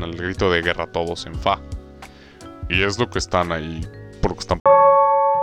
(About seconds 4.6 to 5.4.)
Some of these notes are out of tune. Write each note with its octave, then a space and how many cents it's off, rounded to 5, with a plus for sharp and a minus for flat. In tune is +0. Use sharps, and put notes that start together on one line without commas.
C#5 +0 A5 +0 C#6 +5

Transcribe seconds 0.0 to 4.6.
al grito de guerra todos en fa. Y es lo que están ahí, por lo que están